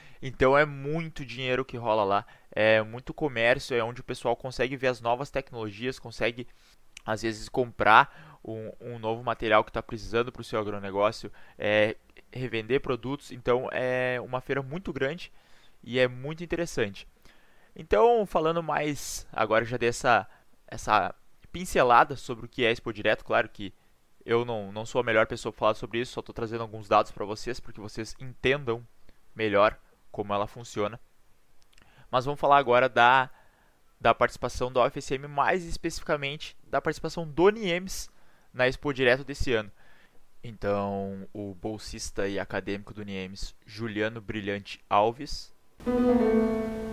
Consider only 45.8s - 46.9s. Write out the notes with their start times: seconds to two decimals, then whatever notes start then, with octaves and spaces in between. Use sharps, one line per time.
45.86 B3
45.98 B3
46.09 A#3
46.20 A3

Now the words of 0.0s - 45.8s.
Então é muito dinheiro que rola lá, é muito comércio, é onde o pessoal consegue ver as novas tecnologias, consegue às vezes comprar um, um novo material que está precisando para o seu agronegócio, é, revender produtos. Então é uma feira muito grande e é muito interessante. Então, falando mais agora já dessa essa pincelada sobre o que é Expo Direto, claro que eu não, não sou a melhor pessoa para falar sobre isso, só estou trazendo alguns dados para vocês para que vocês entendam melhor como ela funciona. Mas vamos falar agora da, da participação da UFSM, mais especificamente da participação do NIEMS na Expo Direto desse ano. Então, o bolsista e acadêmico do NIEMS, Juliano Brilhante Alves,